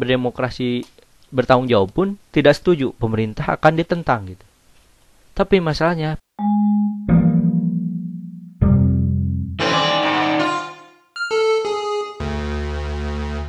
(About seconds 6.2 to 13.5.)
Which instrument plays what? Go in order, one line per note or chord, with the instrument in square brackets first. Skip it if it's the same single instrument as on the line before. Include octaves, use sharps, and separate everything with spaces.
[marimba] G#3
[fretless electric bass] E3 F3 G3 A#3
F2 C3 G3
[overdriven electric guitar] A2 C#4 [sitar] E3 C4
[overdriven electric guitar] D#3 D5
[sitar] G#2
F4
[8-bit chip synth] F6
A4
G#4
D2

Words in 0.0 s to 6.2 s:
berdemokrasi bertanggung jawab pun tidak setuju, pemerintah akan ditentang gitu. Tapi masalahnya